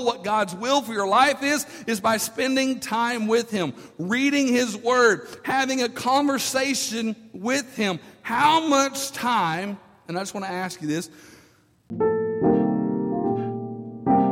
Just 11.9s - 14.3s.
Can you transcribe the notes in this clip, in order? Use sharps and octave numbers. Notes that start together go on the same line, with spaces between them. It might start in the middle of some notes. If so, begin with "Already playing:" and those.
Already playing: A2 F3 A#3
A4
C3 D#3 G3 A#3
F4
A#2 A3 G4
C3 G3 A#3 G4